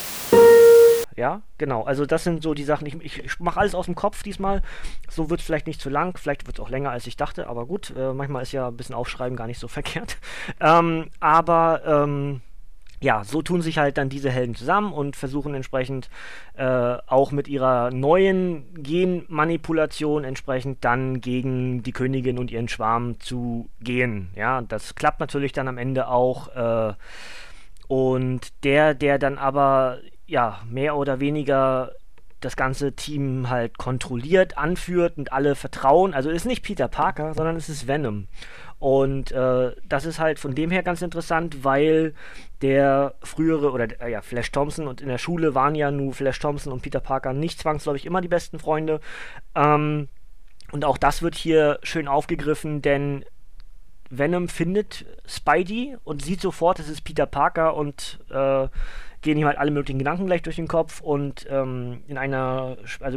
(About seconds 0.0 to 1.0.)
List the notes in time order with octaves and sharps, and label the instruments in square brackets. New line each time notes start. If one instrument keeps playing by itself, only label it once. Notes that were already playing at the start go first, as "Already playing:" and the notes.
[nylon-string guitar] A#4